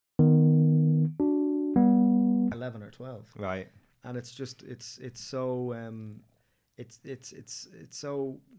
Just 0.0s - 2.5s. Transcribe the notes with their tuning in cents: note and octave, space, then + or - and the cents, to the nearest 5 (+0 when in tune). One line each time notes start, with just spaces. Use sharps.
D#3 +0 B3 +0
D4 -5 F#4 +0
G3 +0 B3 -25